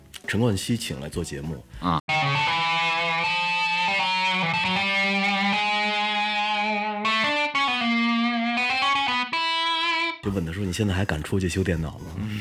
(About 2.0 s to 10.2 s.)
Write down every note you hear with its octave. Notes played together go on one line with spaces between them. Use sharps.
D#3
C#3
D3
E3
F3
G3
F#3
E3
F3
F#3
G3
G#3
A3
D4
C#4
B3
A#3
B3
C4
C#4
C#4
B3
E4